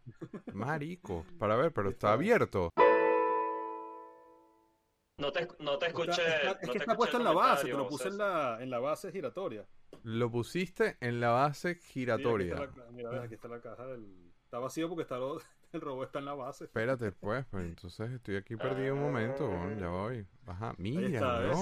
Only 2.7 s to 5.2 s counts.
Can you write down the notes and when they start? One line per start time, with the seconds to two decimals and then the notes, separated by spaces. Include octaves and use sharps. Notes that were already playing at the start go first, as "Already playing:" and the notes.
2.77 E4 A4 B4 C#5